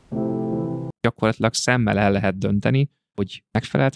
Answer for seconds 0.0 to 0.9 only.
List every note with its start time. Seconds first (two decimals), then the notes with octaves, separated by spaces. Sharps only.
0.12 A2 C3 F3 A3 E4 G4
0.52 C3 E3